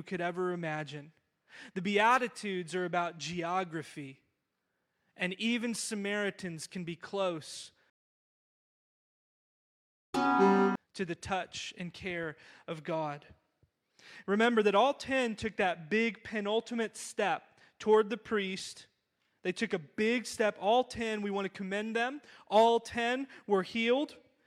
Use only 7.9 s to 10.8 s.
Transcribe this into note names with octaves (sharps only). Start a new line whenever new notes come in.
B3 C#4 D#4
G3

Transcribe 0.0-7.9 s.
could ever imagine. The Beatitudes are about geography, and even Samaritans can be close